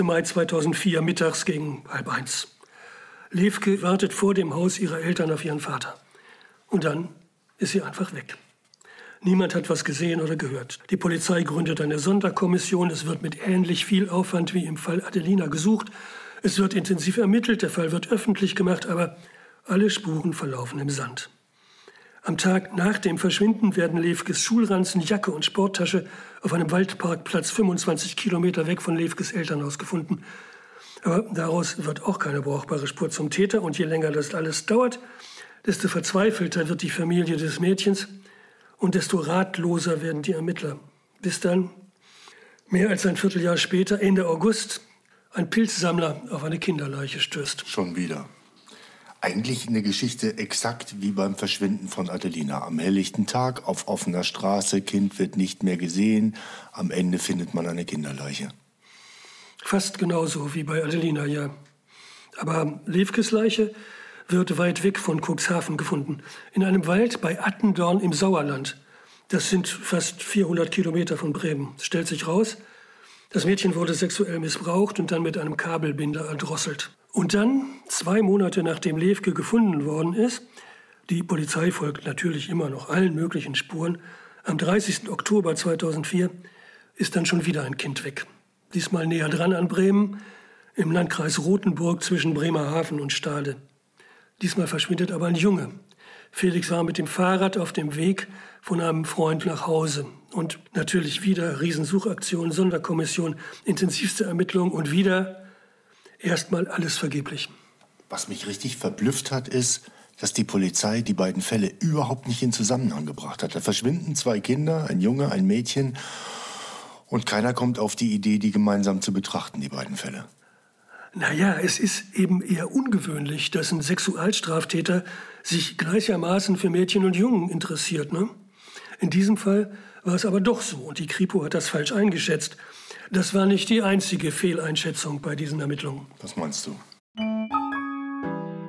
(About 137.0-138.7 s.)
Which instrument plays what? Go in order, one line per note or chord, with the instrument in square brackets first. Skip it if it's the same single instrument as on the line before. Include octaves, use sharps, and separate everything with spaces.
[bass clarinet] A3 [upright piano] D7 F#7
[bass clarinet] C#4 [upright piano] G#5 A5 D#6
[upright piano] C#6 G#6
E3 G3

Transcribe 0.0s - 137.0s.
Mai 2004, mittags gegen halb eins. Levke wartet vor dem Haus ihrer Eltern auf ihren Vater. Und dann ist sie einfach weg. Niemand hat was gesehen oder gehört. Die Polizei gründet eine Sonderkommission. Es wird mit ähnlich viel Aufwand wie im Fall Adelina gesucht. Es wird intensiv ermittelt, der Fall wird öffentlich gemacht, aber alle Spuren verlaufen im Sand. Am Tag nach dem Verschwinden werden Levkes Schulranzen, Jacke und Sporttasche auf einem Waldparkplatz 25 Kilometer weg von Levkes Elternhaus gefunden. Aber daraus wird auch keine brauchbare Spur zum Täter und je länger das alles dauert, desto verzweifelter wird die Familie des Mädchens und desto ratloser werden die Ermittler. Bis dann, mehr als ein Vierteljahr später, Ende August, ein Pilzsammler auf eine Kinderleiche stößt. Schon wieder. Eigentlich eine Geschichte exakt wie beim Verschwinden von Adelina. Am helllichten Tag, auf offener Straße, Kind wird nicht mehr gesehen. Am Ende findet man eine Kinderleiche. Fast genauso wie bei Adelina, ja. Aber Levkes Leiche wird weit weg von Cuxhaven gefunden. In einem Wald bei Attendorn im Sauerland. Das sind fast 400 Kilometer von Bremen. Stellt sich raus, das Mädchen wurde sexuell missbraucht und dann mit einem Kabelbinder erdrosselt. Und dann, zwei Monate nachdem Levke gefunden worden ist, die Polizei folgt natürlich immer noch allen möglichen Spuren, am 30. Oktober 2004 ist dann schon wieder ein Kind weg. Diesmal näher dran an Bremen, im Landkreis Rothenburg zwischen Bremerhaven und Stade. Diesmal verschwindet aber ein Junge. Felix war mit dem Fahrrad auf dem Weg von einem Freund nach Hause. Und natürlich wieder Riesensuchaktion, Sonderkommission, intensivste Ermittlungen und wieder erstmal alles vergeblich. Was mich richtig verblüfft hat, ist, dass die Polizei die beiden Fälle überhaupt nicht in Zusammenhang gebracht hat. Da verschwinden zwei Kinder, ein Junge, ein Mädchen, und keiner kommt auf die Idee, die gemeinsam zu betrachten, die beiden Fälle. Naja, es ist eben eher ungewöhnlich, dass ein Sexualstraftäter sich gleichermaßen für Mädchen und Jungen interessiert. Ne? In diesem Fall war es aber doch so und die Kripo hat das falsch eingeschätzt. Das war nicht die einzige Fehleinschätzung bei diesen Ermittlungen. Was meinst du?